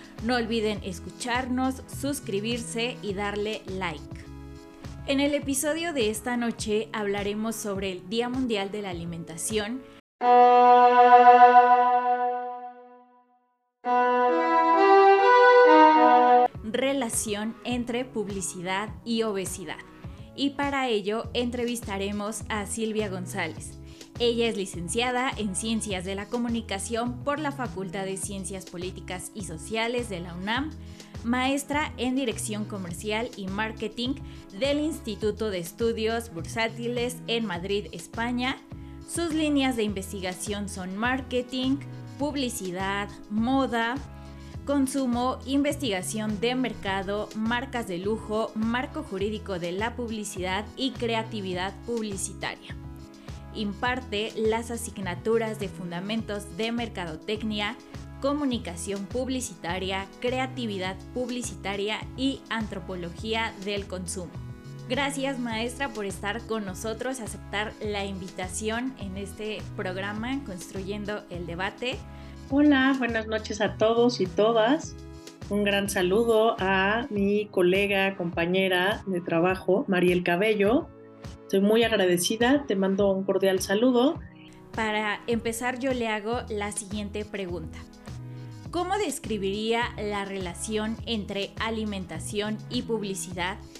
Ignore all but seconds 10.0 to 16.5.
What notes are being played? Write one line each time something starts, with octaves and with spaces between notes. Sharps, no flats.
B3
B3
E4
G4
B4
D#4
B3